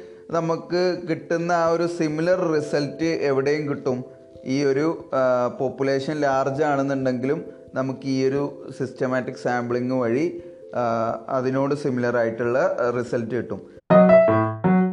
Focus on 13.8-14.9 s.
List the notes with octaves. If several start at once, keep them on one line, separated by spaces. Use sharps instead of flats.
F#3 D#5
E5
A2
F#3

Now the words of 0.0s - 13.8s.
നമുക്ക് കിട്ടുന്ന ആ ഒരു സിമിലർ റിസൾട്ട് എവിടെയും കിട്ടും? ഈ ഒരു പോപ്പുലേഷൻ ലാർജ് ആണെന്നുണ്ടെങ്കിലും നമുക്ക് ഈ ഒരു സിസ്റ്റമാറ്റിക് സാമ്പിളിങ് വഴി അതിനോട് സിമിലർ ആയിട്ടുള്ള റിസൾട്ട് കിട്ടും.